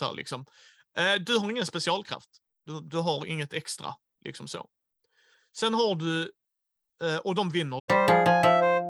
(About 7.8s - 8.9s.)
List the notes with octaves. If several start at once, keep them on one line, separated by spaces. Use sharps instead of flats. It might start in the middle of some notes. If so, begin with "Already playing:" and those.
G3 C5
F3 G#4
F3 G#5
F3 E5
C5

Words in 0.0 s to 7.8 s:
så här liksom. Eh, du har ingen specialkraft. Du, du har inget extra, liksom så. Sen har du, eh, och de vinner